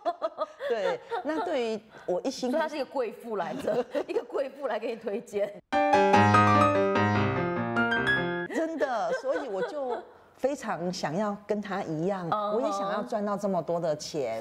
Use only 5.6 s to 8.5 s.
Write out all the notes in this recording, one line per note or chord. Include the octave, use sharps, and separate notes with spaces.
D4 G5
G3 G#5
G#2 G#5
G#2 D#6
D6
D4
D#6
G3
G#2
C2
F3
A#2
A#3 F6
C2 G6
G#6
F3